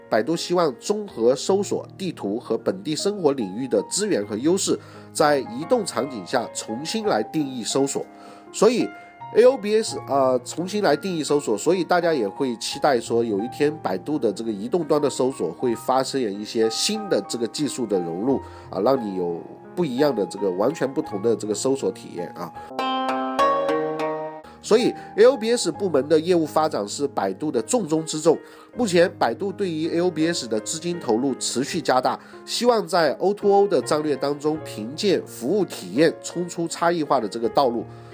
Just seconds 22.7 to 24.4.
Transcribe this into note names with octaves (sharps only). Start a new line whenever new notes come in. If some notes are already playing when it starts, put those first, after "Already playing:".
Already playing: C3
C4
C3
D#3 C#5
D#3
D#3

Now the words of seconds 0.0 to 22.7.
百度希望综合搜索、地图和本地生活领域的资源和优势，在移动场景下重新来定义搜索。所以。AOBS 啊，重新来定义搜索，所以大家也会期待说，有一天百度的这个移动端的搜索会发生一些新的这个技术的融入 啊，让你有不一样的这个完全不同的这个搜索体验啊。